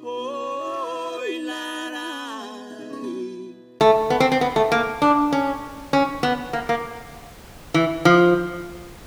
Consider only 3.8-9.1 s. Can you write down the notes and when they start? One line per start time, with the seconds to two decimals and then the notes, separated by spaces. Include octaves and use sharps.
3.81 A3
4.10 B3
4.20 C4
4.32 C4
4.41 B3
4.56 A3
4.72 A#3
5.02 D4
5.32 C#4
5.93 C#4
6.23 B3
6.53 A#3
6.69 A#3
7.74 E3
8.05 F3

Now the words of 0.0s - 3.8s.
oi larai,